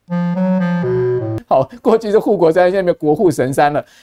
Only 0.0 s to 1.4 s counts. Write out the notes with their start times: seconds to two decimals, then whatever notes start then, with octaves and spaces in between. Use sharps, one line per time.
0.11 F3
0.36 F#3
0.60 F3
0.83 B2
1.20 A2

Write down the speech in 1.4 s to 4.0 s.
好，过去是护国山，现在变国护神山了。